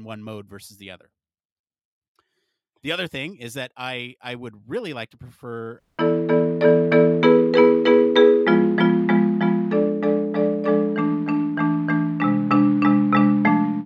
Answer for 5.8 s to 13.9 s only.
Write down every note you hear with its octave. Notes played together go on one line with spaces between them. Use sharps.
E3 B3 E4 A4 D5
E3 B3 E4 A4 D5
E3 B3 E4 A4 D5
E3 B3 E4 A4 D5
B3 E4 G#4 B4
B3 E4 G#4 B4
B3 E4 G#4 B4
B3 E4 G#4 B4
F3 G#3 B3 F4
F3 G#3 B3 F4
F3 G#3 B3 F4
F3 G#3 B3 F4
F3 G#3 D4 A4 D5
F3 G#3 D4 A4 D5
F3 G#3 D4 A4 D5
F3 G#3 D4 A4 D5
E3 A3 D4
E3 A3 D4
E3 A3 D4
E3 A3 D4
C3 G#3 D4
C3 G#3 D4
C3 G#3 D4
C3 G#3 D4
F3 A3 D4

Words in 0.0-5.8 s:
one mode versus the other. The other thing is that i i would really like to prefer